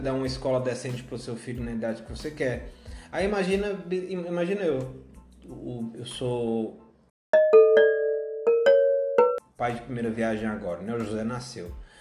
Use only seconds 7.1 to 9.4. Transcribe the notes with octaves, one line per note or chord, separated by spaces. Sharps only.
D#5
A4
D5
A#4
C#5
B4